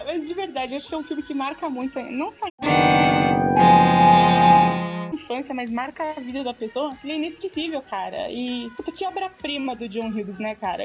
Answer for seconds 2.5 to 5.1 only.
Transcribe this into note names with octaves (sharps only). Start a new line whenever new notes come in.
F#1 D#3 B3 D4 F#5 G5
F3 G#3 G#5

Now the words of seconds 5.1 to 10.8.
infância, mas marca a vida da pessoa. Ele é inesquecível, cara. E puta que obra-prima do John Hughes, né, cara?